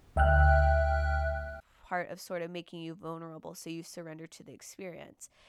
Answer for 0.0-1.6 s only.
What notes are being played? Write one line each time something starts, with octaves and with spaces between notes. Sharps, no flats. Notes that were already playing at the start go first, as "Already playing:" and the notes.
D2 E5 G5 F6 F#6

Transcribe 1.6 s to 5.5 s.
part of sort of making you vulnerable so you surrender to the experience.